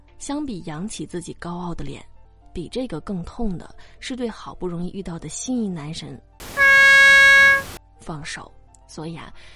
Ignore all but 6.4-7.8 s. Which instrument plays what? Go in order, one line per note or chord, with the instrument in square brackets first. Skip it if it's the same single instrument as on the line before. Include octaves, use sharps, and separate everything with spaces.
[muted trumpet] C#5